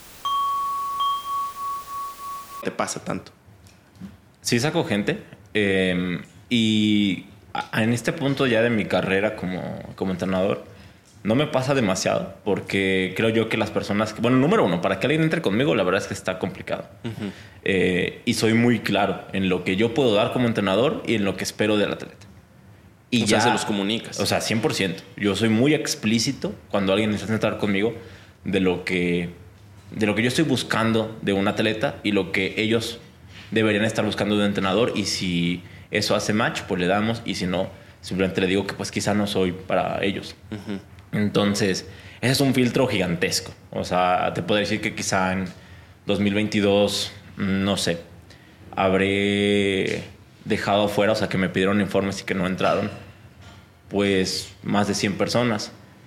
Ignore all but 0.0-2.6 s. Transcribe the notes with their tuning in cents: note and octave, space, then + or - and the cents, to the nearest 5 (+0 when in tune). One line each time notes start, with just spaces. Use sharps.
C#6 +15
C#6 +20